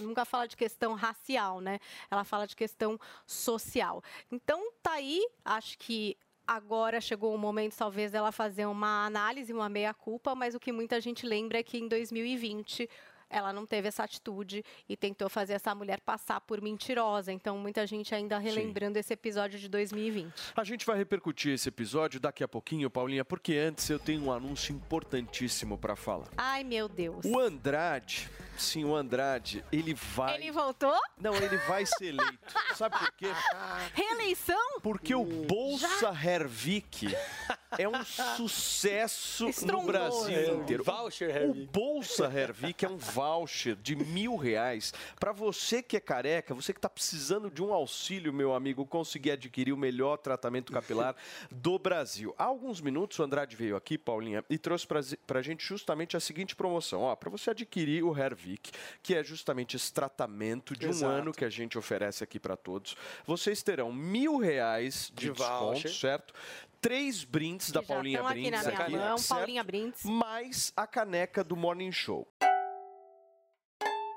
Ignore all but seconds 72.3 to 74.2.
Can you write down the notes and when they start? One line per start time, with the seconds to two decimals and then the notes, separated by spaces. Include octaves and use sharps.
72.41 G4 E5 F#5
73.81 G#4 A5